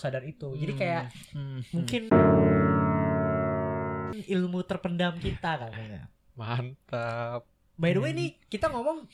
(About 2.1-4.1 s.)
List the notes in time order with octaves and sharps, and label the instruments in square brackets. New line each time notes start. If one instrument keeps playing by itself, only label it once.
[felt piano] A1 F#2 D3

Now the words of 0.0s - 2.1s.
sadar itu. Jadi kayak Hmm. mungkin